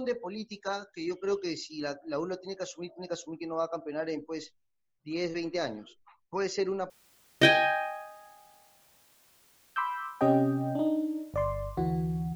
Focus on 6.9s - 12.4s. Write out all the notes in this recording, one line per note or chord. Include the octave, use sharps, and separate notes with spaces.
D#5 G5 G#5
B5 C6 D6 E6 G6
C3 C#4 G4 D#5 G5
D4 D#4
G1 D5 C6
D2 E3 F#4